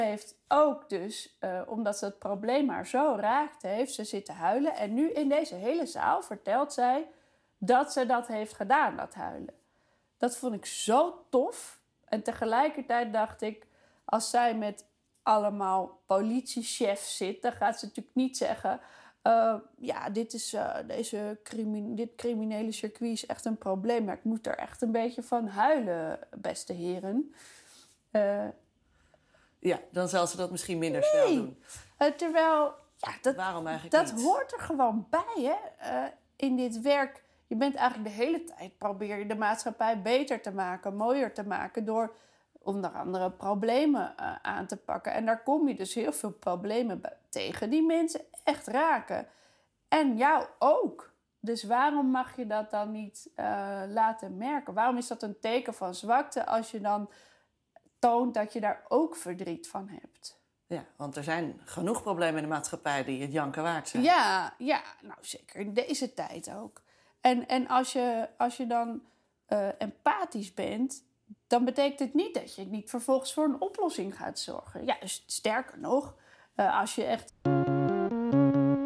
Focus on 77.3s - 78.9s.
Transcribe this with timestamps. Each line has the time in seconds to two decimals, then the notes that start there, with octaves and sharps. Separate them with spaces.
77.45 C#3 F4
77.67 C#3
77.89 G3
78.11 A#3
78.32 C#3 C#4
78.54 C#3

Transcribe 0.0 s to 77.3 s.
heeft ook dus, uh, omdat ze het probleem haar zo raakte, heeft ze zitten huilen. En nu in deze hele zaal vertelt zij dat ze dat heeft gedaan, dat huilen. Dat vond ik zo tof. En tegelijkertijd dacht ik, als zij met allemaal politiechefs zit, dan gaat ze natuurlijk niet zeggen... Uh, ja, dit, is, deze crimi dit criminele circuit is echt een probleem. Maar ik moet er echt een beetje van huilen, beste heren. Ja, dan zal ze dat misschien minder snel doen. Terwijl, ja, dat, Waarom eigenlijk dat niet? hoort er gewoon bij, hè? In dit werk. Je bent eigenlijk de hele tijd probeer je de maatschappij beter te maken, mooier te maken door onder andere problemen uh, aan te pakken. En daar kom je dus heel veel problemen tegen die mensen echt raken. En jou ook. Dus waarom mag je dat dan niet laten merken? Waarom is dat een teken van zwakte als je dan toont dat je daar ook verdriet van hebt. Ja, want er zijn genoeg problemen in de maatschappij die het janken waard zijn. Ja, ja nou zeker in deze tijd ook. En, en als, je, als je dan uh, empathisch bent, dan betekent het niet dat je niet vervolgens voor een oplossing gaat zorgen. Ja, dus sterker nog, uh, als je echt